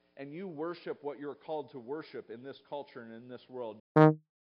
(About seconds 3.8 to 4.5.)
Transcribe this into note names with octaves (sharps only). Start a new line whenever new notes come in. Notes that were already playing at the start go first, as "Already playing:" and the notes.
D#3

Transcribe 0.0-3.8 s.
and you worship what you're called to worship in this culture and in this world.